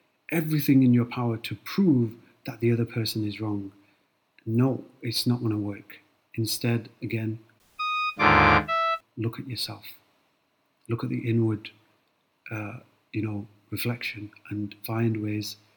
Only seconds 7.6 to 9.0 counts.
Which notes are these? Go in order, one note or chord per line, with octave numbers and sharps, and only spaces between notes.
D#6
D#2 G#2 D3 F4 D6
E5